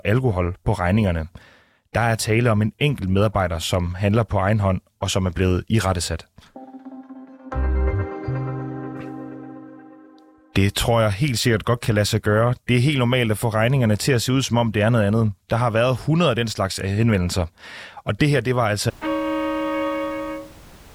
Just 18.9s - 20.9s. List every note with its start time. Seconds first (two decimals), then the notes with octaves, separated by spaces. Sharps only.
19.01 D#4 C#5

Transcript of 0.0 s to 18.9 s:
alkohol på regningerne. Der er tale om en enkelt medarbejder, som handler på egen hånd og som er blevet irettesat. Det tror jeg helt sikkert godt kan lade sig gøre. Det er helt normalt at få regningerne til at se ud, som om det er noget andet. Der har været 100 af den slags henvendelser. Og det her, det var altså